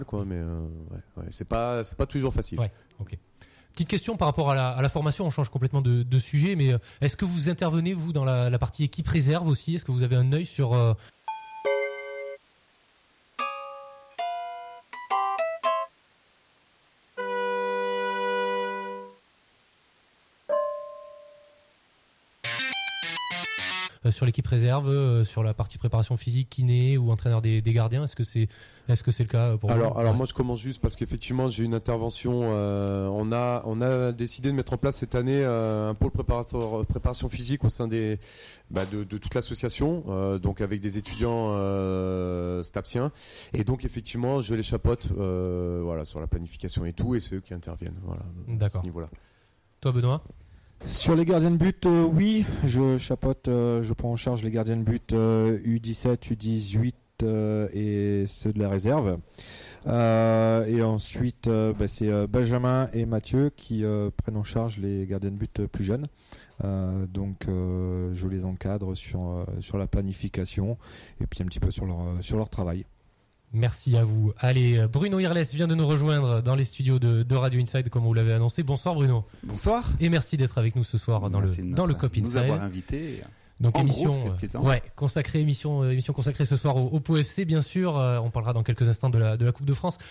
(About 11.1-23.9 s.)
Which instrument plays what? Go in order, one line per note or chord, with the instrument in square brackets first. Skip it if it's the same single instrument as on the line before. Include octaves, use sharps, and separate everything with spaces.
[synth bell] A5
G#4 C#5 C7
[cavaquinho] C#5 G#5 D6 D#6
B4 F5
B5
G4 C5 B5 C6
E5
C#5 E5 C6
[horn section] G3 B4
[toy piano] D5 D#5 C6
[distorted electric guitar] A#2
C4
G5
G5
E3
B5
F3
A4
F#2
F#3